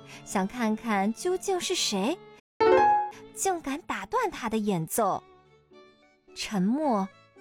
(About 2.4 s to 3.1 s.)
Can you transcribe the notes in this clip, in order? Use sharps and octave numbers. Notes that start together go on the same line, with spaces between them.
A4
F#4
C5
G#5